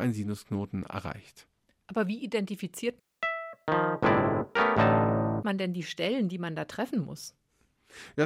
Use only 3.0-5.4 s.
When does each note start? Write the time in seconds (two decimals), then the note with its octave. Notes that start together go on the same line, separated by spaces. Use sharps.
3.23 E5
3.68 D#3 F3
4.03 G1 A2 C3 G#3 E4 D5
4.55 A3 B3 C#4 G4 A#4
4.76 A1 A2 D3 D#4 A5